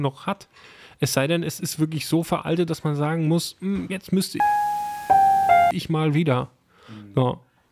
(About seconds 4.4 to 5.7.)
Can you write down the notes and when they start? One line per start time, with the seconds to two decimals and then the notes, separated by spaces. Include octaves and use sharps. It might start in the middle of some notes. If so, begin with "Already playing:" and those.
Already playing: G#5
5.10 G5
5.49 F5